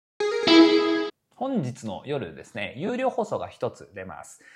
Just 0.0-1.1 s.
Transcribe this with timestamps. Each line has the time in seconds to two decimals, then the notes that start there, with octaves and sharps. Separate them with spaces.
0.20 G#4
0.31 A#4
0.43 E4 G#4
0.61 G#4